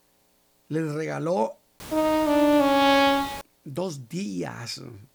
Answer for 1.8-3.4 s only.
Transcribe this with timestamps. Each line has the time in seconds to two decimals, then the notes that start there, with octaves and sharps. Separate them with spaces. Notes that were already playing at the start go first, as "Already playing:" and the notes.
1.91 D#4
2.27 D4
2.60 C#4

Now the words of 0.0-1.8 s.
les regaló